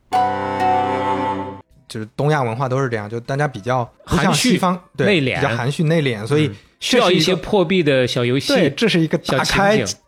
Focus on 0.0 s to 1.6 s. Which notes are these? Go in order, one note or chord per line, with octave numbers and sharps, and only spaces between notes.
G2 C3 F#5 B5
F#4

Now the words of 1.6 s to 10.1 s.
就是东亚文化都是这样，就大家比较不像含蓄西方对内敛比较含蓄内敛，所以嗯需要一些破壁的小游戏。对，这是一个打开